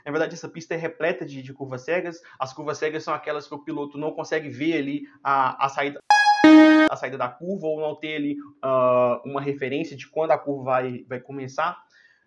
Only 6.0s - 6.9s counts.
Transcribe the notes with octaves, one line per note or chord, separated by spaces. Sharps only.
G#5
D#4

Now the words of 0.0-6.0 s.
Na verdade, essa pista é repleta de, de, curvas cegas. As curvas cegas são aquelas que o piloto não consegue ver ali a, a, saída,